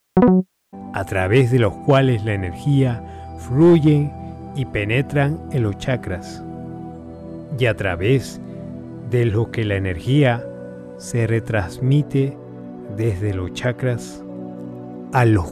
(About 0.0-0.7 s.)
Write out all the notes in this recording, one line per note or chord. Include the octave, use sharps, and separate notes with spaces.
F#3
B3
F#3